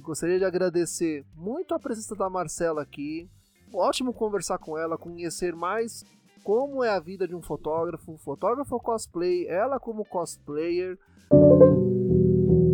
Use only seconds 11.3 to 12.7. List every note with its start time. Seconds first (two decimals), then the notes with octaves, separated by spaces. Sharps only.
11.31 F#2 D3 F#3 D5
11.41 D5
11.50 C5
11.60 C5
11.71 B2 G3
12.08 E2 B2 G3
12.48 E2 B2 F#3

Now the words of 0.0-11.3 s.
Gostaria de agradecer muito a presença da Marcela aqui. Ótimo conversar com ela, conhecer mais como é a vida de um fotógrafo, fotógrafo cosplay, ela como cosplayer.